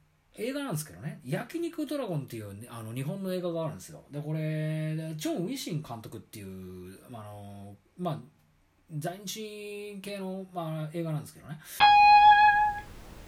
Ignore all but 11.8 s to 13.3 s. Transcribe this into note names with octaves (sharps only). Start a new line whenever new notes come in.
G#5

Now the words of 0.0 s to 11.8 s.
映画なんですけどね、焼肉ドラゴンっていう、ね、あの日本の映画があるんですよ。で、これ、チョン・ウィシン監督っていう、あの、まあ、在日系の、まあ、映画なんですけどね